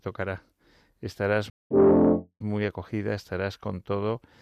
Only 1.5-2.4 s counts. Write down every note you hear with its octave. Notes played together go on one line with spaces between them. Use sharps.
F2 C3 A3 D4 G4